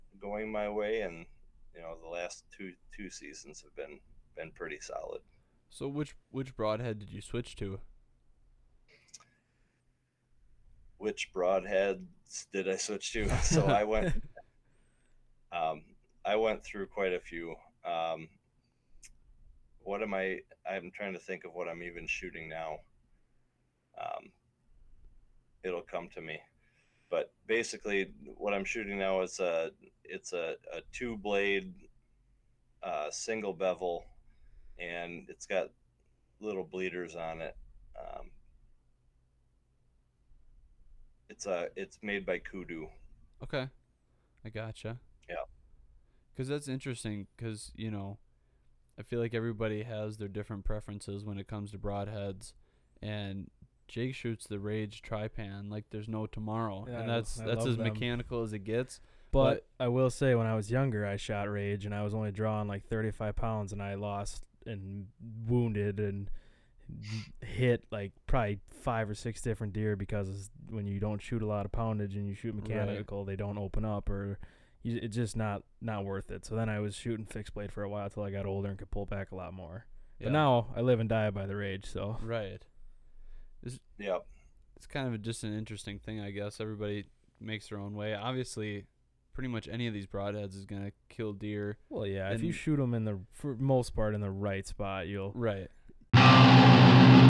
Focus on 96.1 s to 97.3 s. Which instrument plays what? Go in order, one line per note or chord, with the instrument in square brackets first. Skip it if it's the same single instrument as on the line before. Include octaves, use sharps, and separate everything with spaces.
[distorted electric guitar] B1 C3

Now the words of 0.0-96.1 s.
going my way, and you know the last two two seasons have been been pretty solid. So which which broadhead did you switch to? Which broadheads did I switch to? So I went. Um, I went through quite a few. Um, what am I? I'm trying to think of what I'm even shooting now. Um, it'll come to me. But basically, what I'm shooting now is a it's a, a two blade uh, single bevel, and it's got little bleeders on it. Um, it's a it's made by Kudu. Okay, I gotcha. Yeah. Because that's interesting. Because you know, I feel like everybody has their different preferences when it comes to broadheads, and Jake shoots the Rage Trypan like there's no tomorrow, yeah, and that's that's as them. mechanical as it gets. But, but I will say, when I was younger, I shot Rage, and I was only drawing like 35 pounds, and I lost and wounded and hit like probably five or six different deer because when you don't shoot a lot of poundage and you shoot mechanical, right. they don't open up or it's just not not worth it. So then I was shooting fixed blade for a while till I got older and could pull back a lot more. Yeah. But now I live and die by the rage. So right. It's, yep. It's kind of a, just an interesting thing, I guess. Everybody makes their own way. Obviously, pretty much any of these broadheads is gonna kill deer. Well, yeah. If you shoot them in the for most part in the right spot, you'll right.